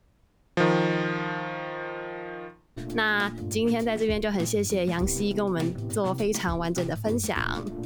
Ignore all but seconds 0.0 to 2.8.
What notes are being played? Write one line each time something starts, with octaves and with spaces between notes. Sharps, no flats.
D#3 F3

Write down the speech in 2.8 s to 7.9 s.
那今天在这边就很谢谢杨希跟我们做非常完整的分享，